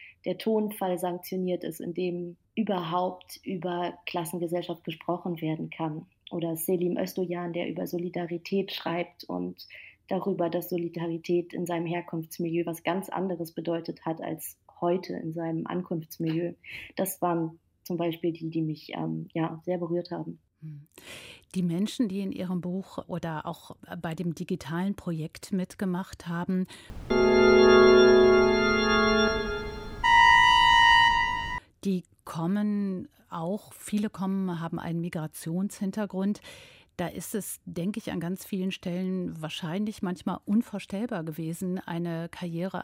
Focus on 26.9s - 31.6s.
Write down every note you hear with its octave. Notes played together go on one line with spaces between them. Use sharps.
B2 A3 G#4 F6
A#5 B5